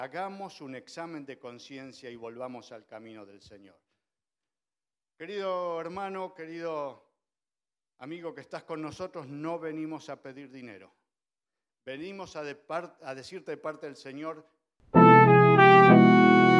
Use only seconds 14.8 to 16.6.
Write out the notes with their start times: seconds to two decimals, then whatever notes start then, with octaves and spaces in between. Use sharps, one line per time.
14.94 C3 F3 G#3 B3 E4 A4
15.26 G#4
15.57 G4
15.88 C3 F3 G#3 B3 E4 F#4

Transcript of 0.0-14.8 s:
hagamos un examen de conciencia y volvamos al camino del Señor. Querido hermano, querido amigo que estás con nosotros, no venimos a pedir dinero. Venimos a, decirte de parte del Señor